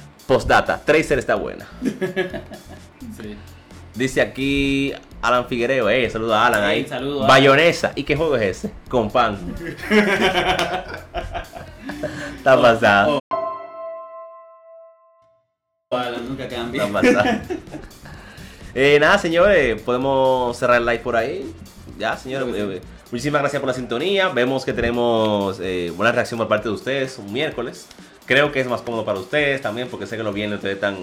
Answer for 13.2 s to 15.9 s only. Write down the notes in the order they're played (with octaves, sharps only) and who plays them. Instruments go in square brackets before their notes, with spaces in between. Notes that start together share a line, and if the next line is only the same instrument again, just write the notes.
[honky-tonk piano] E5 C6